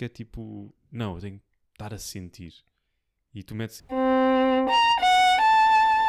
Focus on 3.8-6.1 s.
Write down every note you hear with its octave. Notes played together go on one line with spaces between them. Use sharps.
C4
A#5
F#5
A5